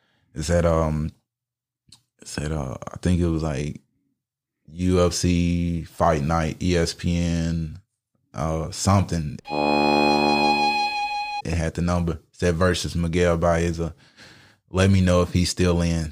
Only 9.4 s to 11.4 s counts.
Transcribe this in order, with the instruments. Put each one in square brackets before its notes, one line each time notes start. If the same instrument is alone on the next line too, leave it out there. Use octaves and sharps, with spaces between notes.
[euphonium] D2 [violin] G#5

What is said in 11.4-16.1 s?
It had the number. It said versus Miguel Baeza. Let me know if he's still in.